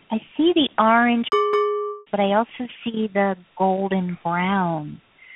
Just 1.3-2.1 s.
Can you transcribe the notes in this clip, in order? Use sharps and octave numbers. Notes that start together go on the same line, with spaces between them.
G#4 D6
G#4 D6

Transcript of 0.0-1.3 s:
I see the orange,